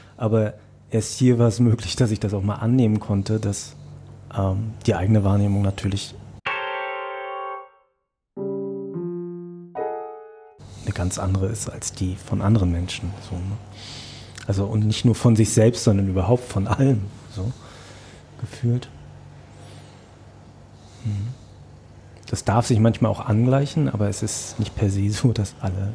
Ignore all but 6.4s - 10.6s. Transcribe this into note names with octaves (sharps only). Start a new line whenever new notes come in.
G4 A4 A#4 C5 C#5
C#3 G3
F3
G#4 A4 D#5 F#5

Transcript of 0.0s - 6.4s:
Aber erst hier war es möglich, dass ich das auch mal annehmen konnte, dass ähm, die eigene Wahrnehmung natürlich